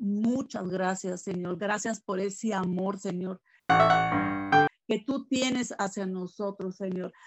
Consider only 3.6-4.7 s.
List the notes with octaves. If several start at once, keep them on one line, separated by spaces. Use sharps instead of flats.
A1 F#5
E5
F#5
G2
D3 G5